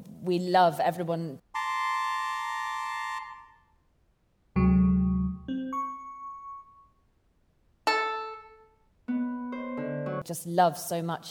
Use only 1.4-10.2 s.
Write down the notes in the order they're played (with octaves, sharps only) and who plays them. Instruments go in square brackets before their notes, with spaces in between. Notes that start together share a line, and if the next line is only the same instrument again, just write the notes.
[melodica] A5 A#5 C6 D6
[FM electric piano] D2 C3 F#3 G#3
C4
C#6
[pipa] A4
[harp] B3
C5
D3
F#3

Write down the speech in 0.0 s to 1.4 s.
we love, everyone